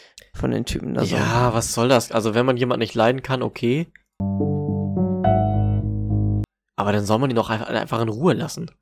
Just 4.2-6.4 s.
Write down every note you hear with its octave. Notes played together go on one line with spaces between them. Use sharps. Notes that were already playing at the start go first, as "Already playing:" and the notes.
Already playing: G2
D3
G2
F#3
G#1 E5 F#5
G#1
G#1
G#1